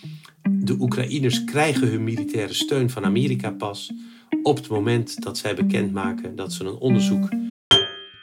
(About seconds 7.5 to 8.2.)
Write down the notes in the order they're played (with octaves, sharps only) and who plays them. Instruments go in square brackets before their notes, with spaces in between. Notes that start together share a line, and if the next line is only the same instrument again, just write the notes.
[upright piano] G7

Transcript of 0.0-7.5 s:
De Oekraïners krijgen hun militaire steun van Amerika pas op het moment dat zij bekendmaken dat ze een onderzoek